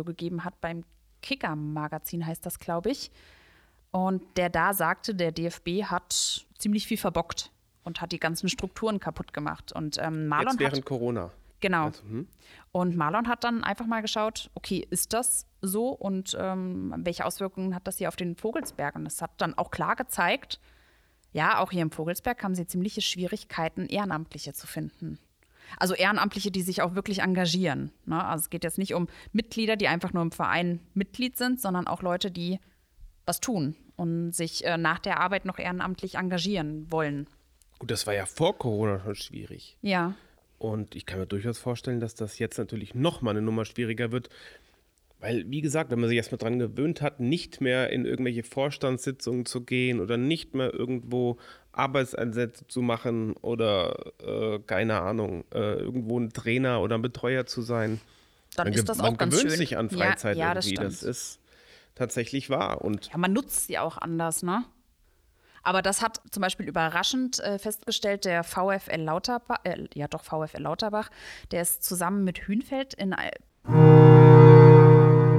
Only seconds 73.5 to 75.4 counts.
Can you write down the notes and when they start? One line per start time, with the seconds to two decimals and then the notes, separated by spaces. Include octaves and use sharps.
73.69 B2 D#3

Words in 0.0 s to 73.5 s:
gegeben hat beim Kicker-Magazin, heißt das, glaube ich. Und der da sagte, der DFB hat ziemlich viel verbockt und hat die ganzen Strukturen kaputt gemacht. Und ähm, Marlon Jetzt während hat, Corona. Genau. Also, hm? Und Marlon hat dann einfach mal geschaut, okay, ist das so und ähm, welche Auswirkungen hat das hier auf den Vogelsberg? Und das hat dann auch klar gezeigt, ja, auch hier im Vogelsberg haben sie ziemliche Schwierigkeiten, Ehrenamtliche zu finden. Also Ehrenamtliche, die sich auch wirklich engagieren. Ne? Also es geht jetzt nicht um Mitglieder, die einfach nur im Verein Mitglied sind, sondern auch Leute, die was tun und sich äh, nach der Arbeit noch ehrenamtlich engagieren wollen. Gut, das war ja vor Corona schon schwierig. Ja, Und ich kann mir durchaus vorstellen, dass das jetzt natürlich noch mal eine Nummer schwieriger wird. Weil, wie gesagt, wenn man sich erstmal dran gewöhnt hat, nicht mehr in irgendwelche Vorstandssitzungen zu gehen oder nicht mehr irgendwo Arbeitseinsätze zu machen oder, äh, keine Ahnung, äh, irgendwo ein Trainer oder ein Betreuer zu sein. dann man ist das man auch ganz gewöhnt schön. sich an Ja, Freizeit ja, das irgendwie. stimmt. Das ist tatsächlich wahr. Und Ja, man nutzt sie auch anders, ne? Aber das hat zum Beispiel überraschend äh, festgestellt der VfL Lauterbach, äh, ja doch VfL Lauterbach, der ist zusammen mit Hünfeld in äh,